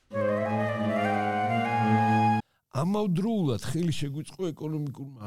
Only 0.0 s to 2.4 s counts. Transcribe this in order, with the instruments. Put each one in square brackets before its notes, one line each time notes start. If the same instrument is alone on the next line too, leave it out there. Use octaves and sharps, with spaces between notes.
[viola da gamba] G#2 [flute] C#5
[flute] C5
D#5
E5
[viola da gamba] A2 [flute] G#5
[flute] D#5
D5
[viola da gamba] G#2 [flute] D#5
[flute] E5
F5
G5
F#5
[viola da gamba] A#2 [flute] F5
[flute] G#5
[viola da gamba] A2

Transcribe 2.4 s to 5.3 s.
ამავდროულად ხელი შეგვიწყო ეკონომიკურმა